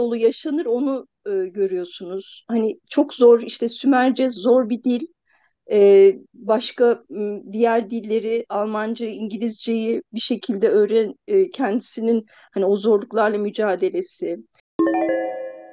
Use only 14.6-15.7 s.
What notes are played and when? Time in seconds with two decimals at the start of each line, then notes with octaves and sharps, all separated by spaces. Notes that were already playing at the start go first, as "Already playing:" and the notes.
14.79 E4
14.87 C#5
14.94 F#5
15.01 D#5
15.09 C5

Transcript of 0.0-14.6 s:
dolu yaşanır onu e, görüyorsunuz. Hani çok zor işte Sümerce zor bir dil e, başka diğer dilleri Almanca, İngilizceyi bir şekilde öğren e, kendisinin hani o zorluklarla mücadelesi,